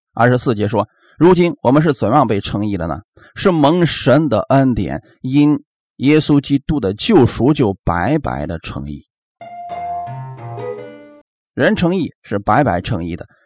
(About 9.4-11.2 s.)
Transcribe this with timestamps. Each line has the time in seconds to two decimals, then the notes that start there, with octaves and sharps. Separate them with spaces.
9.41 F5
9.69 F2 E3 F5
10.07 C3
10.37 E2 A#2
10.57 G#4 A#4 B4
10.78 D4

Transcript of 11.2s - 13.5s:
人称义是白白称义的，